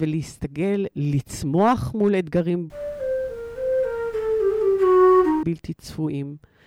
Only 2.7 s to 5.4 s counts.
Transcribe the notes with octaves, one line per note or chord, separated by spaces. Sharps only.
D5
C5
A#4
C5
A#4
A4
G4
A4
G4
G4
F#4
D#4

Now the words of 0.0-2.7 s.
ולהסתגל, לצמוח מול אתגרים